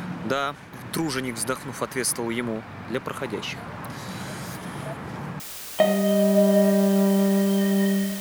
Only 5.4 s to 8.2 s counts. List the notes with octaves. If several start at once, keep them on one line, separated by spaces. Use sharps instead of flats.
G3 D#5